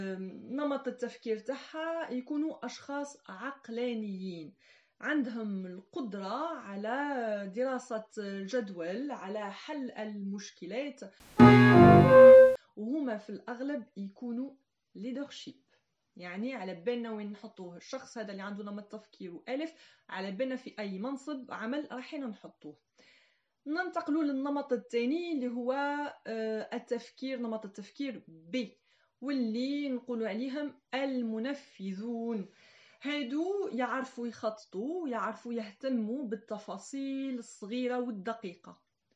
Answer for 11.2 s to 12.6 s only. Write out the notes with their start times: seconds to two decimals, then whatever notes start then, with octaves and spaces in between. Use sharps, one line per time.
11.40 B2 G#4
11.73 G1 F4
12.04 C5